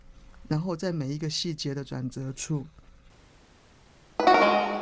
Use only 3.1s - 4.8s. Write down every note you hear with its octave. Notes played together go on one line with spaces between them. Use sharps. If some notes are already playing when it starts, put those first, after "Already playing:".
B4
F#4
A#4
G#3